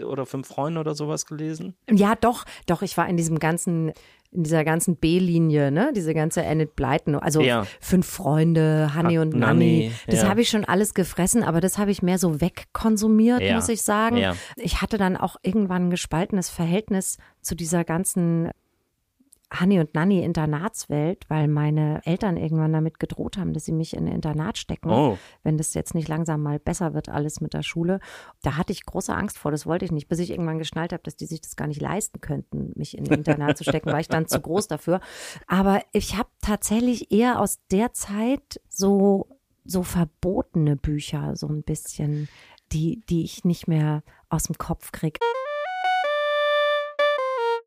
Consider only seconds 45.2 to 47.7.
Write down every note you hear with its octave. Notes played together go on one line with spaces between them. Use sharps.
A#4
C5
D5
F#5
F#5
D5
D5
C5
A#4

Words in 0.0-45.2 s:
oder Fünf Freunde oder sowas gelesen? Ja, doch, doch. Ich war in diesem ganzen, in dieser ganzen B-Linie, ne, diese ganze Enid Blyton, also ja. Fünf Freunde, Honey und Nanny. Das ja. habe ich schon alles gefressen, aber das habe ich mehr so wegkonsumiert, ja. muss ich sagen. Ich hatte dann auch irgendwann ein gespaltenes Verhältnis zu dieser ganzen Hanni und Nanni Internatswelt, weil meine Eltern irgendwann damit gedroht haben, dass sie mich in ein Internat stecken, oh. wenn das jetzt nicht langsam mal besser wird, alles mit der Schule. Da hatte ich große Angst vor, das wollte ich nicht, bis ich irgendwann geschnallt habe, dass die sich das gar nicht leisten könnten, mich in ein Internat zu stecken, war ich dann zu groß dafür. Aber ich habe tatsächlich eher aus der Zeit so so verbotene Bücher so ein bisschen die, die ich nicht mehr aus dem Kopf krieg.